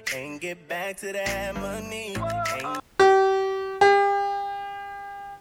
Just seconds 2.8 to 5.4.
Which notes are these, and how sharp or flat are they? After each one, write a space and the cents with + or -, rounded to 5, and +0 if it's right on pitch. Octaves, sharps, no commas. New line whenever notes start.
G4 -30
G4 +35